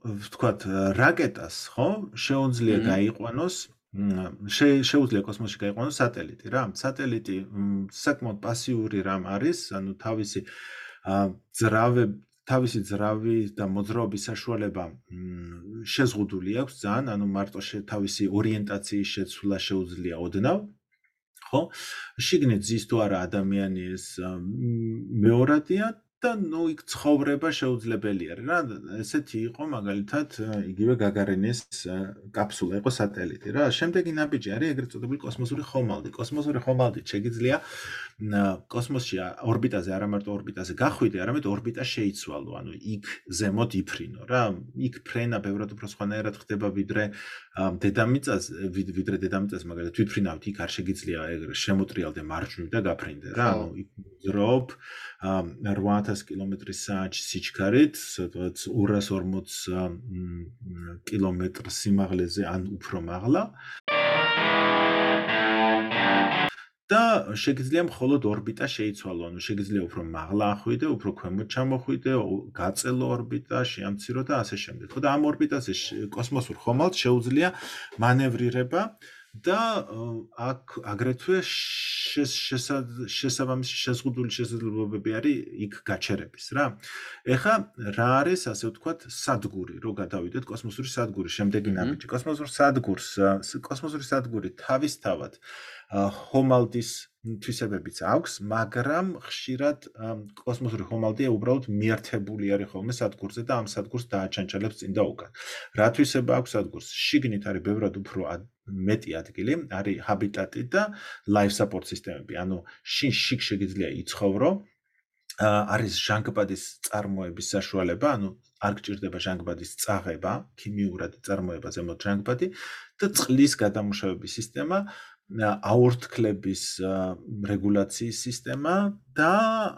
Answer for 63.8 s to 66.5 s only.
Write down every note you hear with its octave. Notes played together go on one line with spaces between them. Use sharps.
D#3 D5
A#4
E3 G#3
A2
G2 A#2
D3 F#3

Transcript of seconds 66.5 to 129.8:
და შეგიძლია მხოლოდ ორბიტა შეიცვალო, ანუ შეგიძლია უფრო მაღლა ახვიდე, უფრო ქვემოთ ჩამოხვიდე, გაწელო ორბიტა, შეამცირო და ასე შემდეგ. ხო და ამ ორბიტაზე კოსმოსურ ხომალდ შეუძლია მანევრირება და აქ აგრეთვე შესაბამისი შეზღუდული შესაძლებლობები არის იქ გაჩერების რა. ეხა რა არის ასე ვთქვათ სადგური, რო გადავიდეთ კოსმოსური სადგური, შემდეგი ნაბიჯი. კოსმოსური სადგურს, კოსმოსური სადგური თავისთავად ჰომალდის თვისებებიც აქვს, მაგრამ ხშირად კოსმოსური ჰომალდია უბრალოდ მიერთებული არის ხოლმე სადგურზე და ამ სადგურს დააჩანჩალებს წინ და უკან. რა თვისება აქვს სადგურს? შიგნით არის ბევრად უფრო მეტი ადგილი, არის ჰაბიტატი და life support სისტემები. ანუ შინ შიგ შეგიძლია იცხოვრო. არის ჟანგბადის წარმოების საშუალება, ანუ არ გჭირდება ჟანგბადის წაღება, ქიმიურად წარმოება ზემოთ ჟანგბადი და წყლის გადამუშავების სისტემა, აორთქლების რეგულაციის სისტემა და